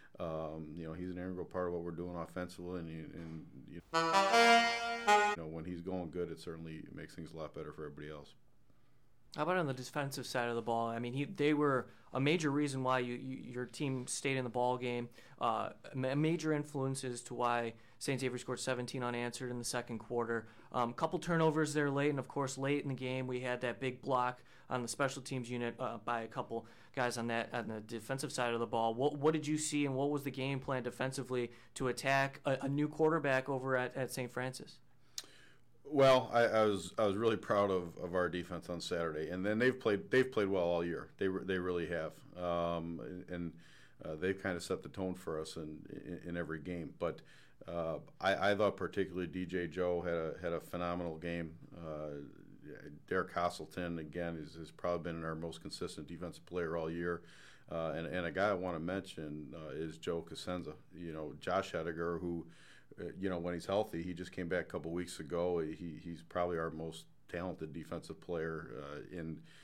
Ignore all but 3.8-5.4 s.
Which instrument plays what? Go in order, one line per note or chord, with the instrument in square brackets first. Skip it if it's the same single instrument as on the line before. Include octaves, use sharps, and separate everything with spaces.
[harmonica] E3
G3
A#3
G#3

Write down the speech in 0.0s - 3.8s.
um, you know, he's an integral part of what we're doing offensively, and, and you